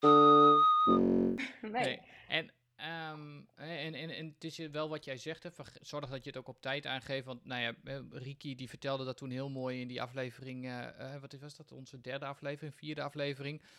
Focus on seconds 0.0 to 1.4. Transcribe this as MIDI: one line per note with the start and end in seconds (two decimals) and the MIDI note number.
0.04 0.55 50
0.04 0.95 87
0.87 1.35 30